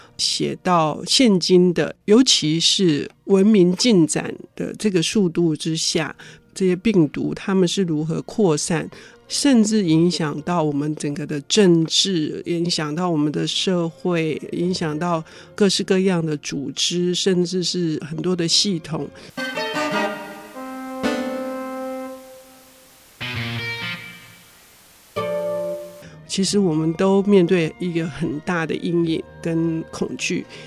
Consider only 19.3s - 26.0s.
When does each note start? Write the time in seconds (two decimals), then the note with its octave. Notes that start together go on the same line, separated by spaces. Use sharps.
19.37 B3
19.55 A4 D5 D#5
19.74 B2 B3 D4
19.91 G3 G#3 D#4
20.55 C4 C5
21.04 A3 B3 D4
23.22 B2
23.36 A#2
23.59 A#4
23.82 F3
25.16 F3 A4 D5